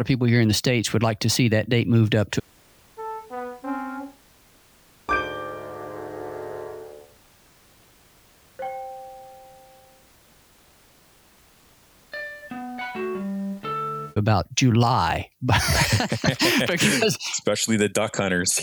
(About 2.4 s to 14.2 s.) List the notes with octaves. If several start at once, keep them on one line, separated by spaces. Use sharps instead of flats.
A4
B3
C4 C#4
D2 G#2 D6 G6 D7
C5 G5
D5
B3
F#5 B5
A3 F#4
G3
D2 A4